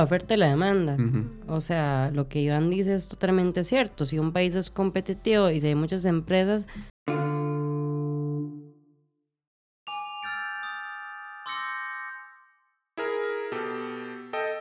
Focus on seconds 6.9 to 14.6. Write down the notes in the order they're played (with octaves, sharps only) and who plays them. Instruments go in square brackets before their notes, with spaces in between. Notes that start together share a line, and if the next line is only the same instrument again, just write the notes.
[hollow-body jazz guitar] D3 F4
[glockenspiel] G#5 D6 F7
E6 F6 G6 A6 D7
D#6
C6 D6 E6 G6 A#6 C#7
[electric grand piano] E4 G#4 A#4
B2 G4 A4
A4 D#5 G5